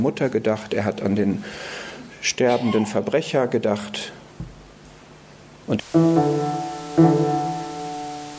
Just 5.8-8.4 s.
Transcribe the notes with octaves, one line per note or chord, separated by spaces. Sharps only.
E3
D3
E3
D3